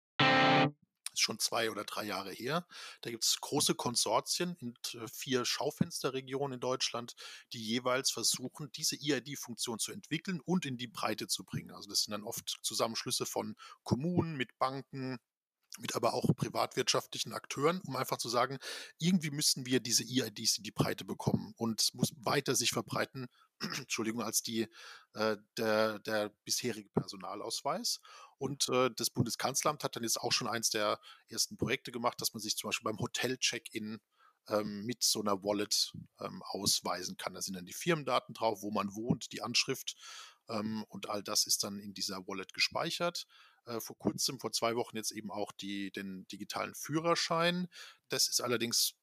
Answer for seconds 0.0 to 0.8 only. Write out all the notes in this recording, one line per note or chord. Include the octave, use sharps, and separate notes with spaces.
D3 C4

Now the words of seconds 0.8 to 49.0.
Ist schon zwei oder drei Jahre her. Da gibt es große Konsortien in äh, vier Schaufensterregionen in Deutschland, die jeweils versuchen, diese EID-Funktion zu entwickeln und in die Breite zu bringen. Also das sind dann oft Zusammenschlüsse von Kommunen mit Banken, mit aber auch privatwirtschaftlichen Akteuren, um einfach zu sagen, irgendwie müssten wir diese EIDs in die Breite bekommen und muss weiter sich verbreiten, Entschuldigung, als die äh, der, der bisherige Personalausweis. Und äh, das Bundeskanzleramt hat dann jetzt auch schon eins der ersten Projekte gemacht, dass man sich zum Beispiel beim Hotel-Check-In ähm, mit so einer Wallet ähm, ausweisen kann. Da sind dann die Firmendaten drauf, wo man wohnt, die Anschrift ähm, und all das ist dann in dieser Wallet gespeichert. Äh, vor kurzem, vor zwei Wochen jetzt eben auch die, den digitalen Führerschein. Das ist allerdings